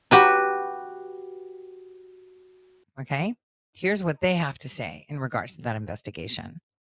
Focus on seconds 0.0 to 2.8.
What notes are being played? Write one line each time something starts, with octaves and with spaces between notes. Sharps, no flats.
F#4 G4 B4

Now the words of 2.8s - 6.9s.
Okay. Here's what they have to say in regards to that investigation.